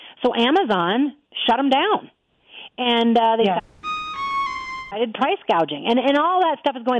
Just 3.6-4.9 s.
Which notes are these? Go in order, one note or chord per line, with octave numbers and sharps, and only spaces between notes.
D#6
C#6
C6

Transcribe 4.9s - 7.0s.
cited price gouging, and and all that stuff is going.